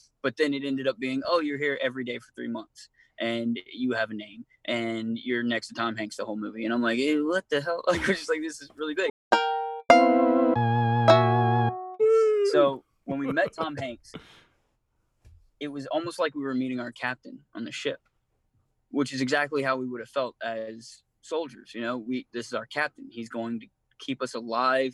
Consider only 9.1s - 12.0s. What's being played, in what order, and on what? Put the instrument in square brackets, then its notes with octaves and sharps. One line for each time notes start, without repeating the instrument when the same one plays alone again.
[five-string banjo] A#4 G5
[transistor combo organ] B3 C4 E4 [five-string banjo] F5
[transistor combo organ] A#2 G#5
[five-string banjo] F#4 E5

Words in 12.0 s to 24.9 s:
Woo! So when we met Tom Hanks, it was almost like we were meeting our captain on the ship, which is exactly how we would have felt as soldiers. You know, we this is our captain. He's going to keep us alive.